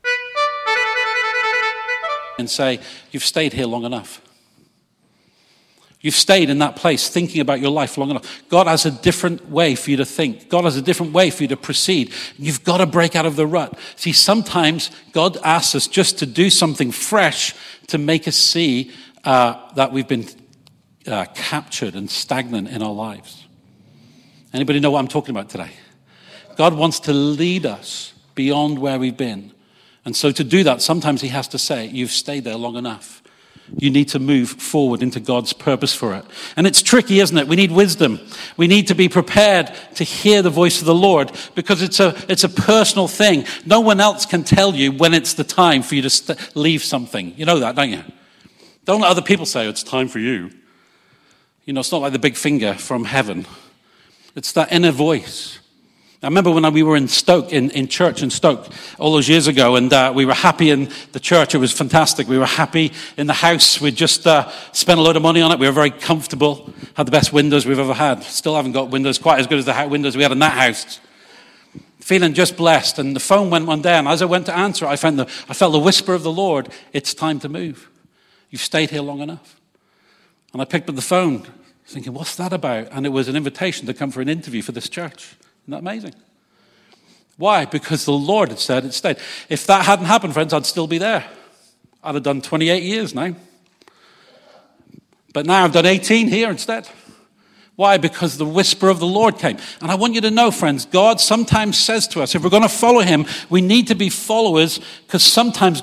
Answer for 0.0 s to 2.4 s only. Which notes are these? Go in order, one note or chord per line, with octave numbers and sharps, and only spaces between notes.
B4
D5
A4
B4
A4
B4
A4
B4
A4
B4
A4
B4
A4
B4
E5
D5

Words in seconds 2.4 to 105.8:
and say, You've stayed here long enough. You've stayed in that place thinking about your life long enough. God has a different way for you to think. God has a different way for you to proceed. You've got to break out of the rut. See, sometimes God asks us just to do something fresh to make us see uh, that we've been uh, captured and stagnant in our lives. Anybody know what I'm talking about today? God wants to lead us beyond where we've been. And so to do that, sometimes He has to say, You've stayed there long enough. You need to move forward into God's purpose for it. And it's tricky, isn't it? We need wisdom. We need to be prepared to hear the voice of the Lord because it's a, it's a personal thing. No one else can tell you when it's the time for you to st- leave something. You know that, don't you? Don't let other people say, it's time for you. You know, it's not like the big finger from heaven. It's that inner voice. I remember when we were in Stoke, in, in church in Stoke, all those years ago, and uh, we were happy in the church. It was fantastic. We were happy in the house. We'd just uh, spent a load of money on it. We were very comfortable, had the best windows we've ever had. Still haven't got windows quite as good as the windows we had in that house. Feeling just blessed. And the phone went one day, and as I went to answer I, found the, I felt the whisper of the Lord it's time to move. You've stayed here long enough. And I picked up the phone, thinking, what's that about? And it was an invitation to come for an interview for this church. Isn't that amazing? Why? Because the Lord had said it stayed. If that hadn't happened, friends, I'd still be there. I'd have done 28 years now. But now I've done 18 here instead. Why? Because the whisper of the Lord came. And I want you to know, friends, God sometimes says to us, if we're going to follow Him, we need to be followers because sometimes